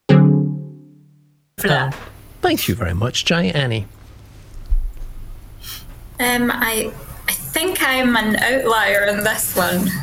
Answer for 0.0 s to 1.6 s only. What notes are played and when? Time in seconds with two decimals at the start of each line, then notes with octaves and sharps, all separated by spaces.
0.09 D3 F#3 C4 G#4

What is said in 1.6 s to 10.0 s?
for that. Um, thank you very much, Jay. Annie. Um, I I think I'm an outlier on this one.